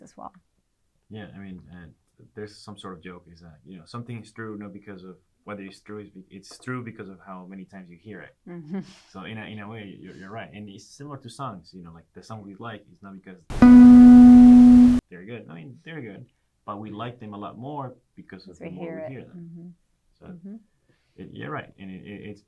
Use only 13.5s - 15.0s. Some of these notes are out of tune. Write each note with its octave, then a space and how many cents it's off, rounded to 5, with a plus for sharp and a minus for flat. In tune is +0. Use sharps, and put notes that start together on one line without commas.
B3 -5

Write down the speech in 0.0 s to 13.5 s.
as well. Yeah, I mean, there's some sort of joke is that you know something is true not because of whether it's true, it's true because of how many times you hear it. Mm-hmm. So in a, in a way, you're, you're right, and it's similar to songs. You know, like the song we like is not because